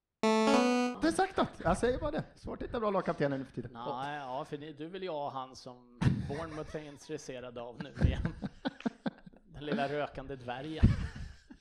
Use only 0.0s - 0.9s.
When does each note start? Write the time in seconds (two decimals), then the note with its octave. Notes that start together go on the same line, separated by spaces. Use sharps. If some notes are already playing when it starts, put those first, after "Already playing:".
0.23 A3
0.47 C#4
0.53 B3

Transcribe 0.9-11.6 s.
inte sagt något, jag säger bara det. Svårt att hitta bra lagkaptener nu för tiden. Nej, ja, för ni, du vill ju ha han som Bournemouth är intresserad av nu igen. Den lilla rökande dvärgen.